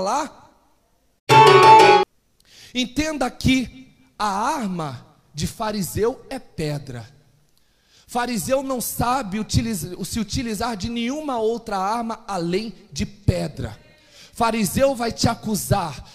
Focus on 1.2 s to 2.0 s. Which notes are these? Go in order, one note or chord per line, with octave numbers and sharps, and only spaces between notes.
C#3 A4
F#3 G#4
E4 A4
F#3 G#4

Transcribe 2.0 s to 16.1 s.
Entenda que a arma de fariseu é pedra. Fariseu não sabe se utilizar de nenhuma outra arma além de pedra. Fariseu vai te acusar,